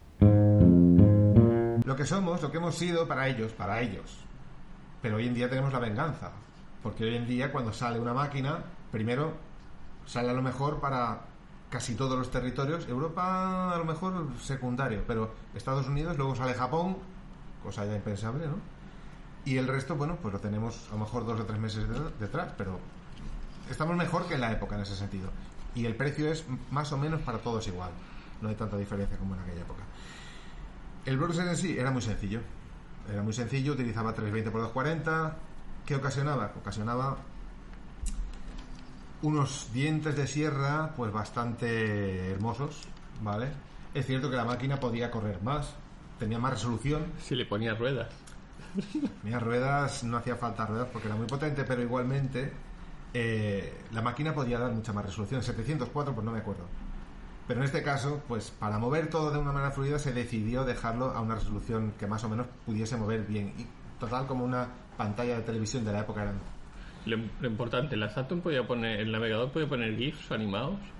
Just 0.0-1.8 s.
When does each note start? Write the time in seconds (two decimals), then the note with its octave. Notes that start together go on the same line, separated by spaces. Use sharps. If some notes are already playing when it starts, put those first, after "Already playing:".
0.22 G#2
0.60 F2
0.98 G#2
1.36 A#2